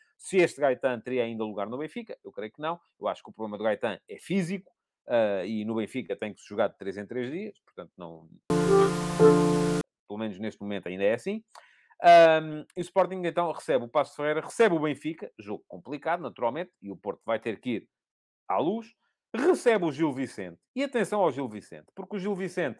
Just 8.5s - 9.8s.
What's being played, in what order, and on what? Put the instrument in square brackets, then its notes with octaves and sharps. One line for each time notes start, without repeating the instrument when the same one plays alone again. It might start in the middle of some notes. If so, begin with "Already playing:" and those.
Already playing: [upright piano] D3 F3
[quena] G4
[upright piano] D3 F3 [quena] A4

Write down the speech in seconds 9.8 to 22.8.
pelo menos neste momento ainda é assim. Um, e o Sporting então recebe o Passo Ferreira, recebe o Benfica, jogo complicado, naturalmente, e o Porto vai ter que ir à luz, recebe o Gil Vicente. E atenção ao Gil Vicente, porque o Gil Vicente,